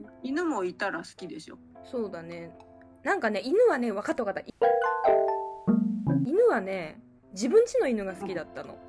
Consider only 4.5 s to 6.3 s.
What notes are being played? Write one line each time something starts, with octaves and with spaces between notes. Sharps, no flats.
A#4 B4 F5 G5 G#6
A5 C6 F#6
G4 A4 D#5 E5 G5
A5
F#3 G#3 A#3
C#3 E3 C4 C#4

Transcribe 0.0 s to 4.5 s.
犬もいたら好きでしょ？そうだね。なんかね犬はね分かった分かった。